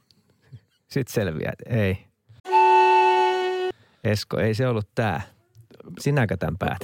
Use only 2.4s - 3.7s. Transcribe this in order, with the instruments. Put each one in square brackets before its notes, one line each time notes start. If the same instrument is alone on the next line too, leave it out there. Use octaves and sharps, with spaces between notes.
[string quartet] F#4 [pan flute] A5